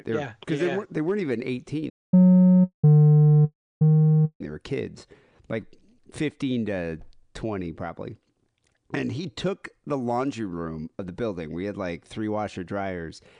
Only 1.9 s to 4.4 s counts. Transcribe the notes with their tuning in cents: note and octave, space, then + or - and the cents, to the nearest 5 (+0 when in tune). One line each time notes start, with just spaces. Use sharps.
F#3 -20
D3 +40
D#3 -5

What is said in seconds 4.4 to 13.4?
They were kids, like fifteen to twenty probably. And he took the laundry room of the building. We had like three washer dryers.